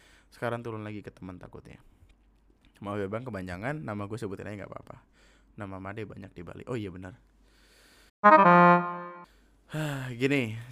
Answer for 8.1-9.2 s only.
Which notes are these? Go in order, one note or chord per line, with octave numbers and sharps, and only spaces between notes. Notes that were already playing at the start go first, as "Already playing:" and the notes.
G#3
D#4
G3
F3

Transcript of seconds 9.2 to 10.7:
Gini